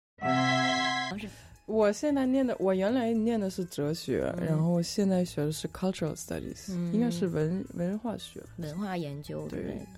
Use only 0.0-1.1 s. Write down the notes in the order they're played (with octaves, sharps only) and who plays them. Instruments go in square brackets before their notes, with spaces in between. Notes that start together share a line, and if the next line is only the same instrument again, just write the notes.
[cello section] C3 E5 [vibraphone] F#5 [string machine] C6 G#6 B6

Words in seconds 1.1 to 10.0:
是 我现在念的，我原来念的是哲学，嗯然后现在学的是 cultural studies，、嗯应该是文文化学，文化研究之对类的。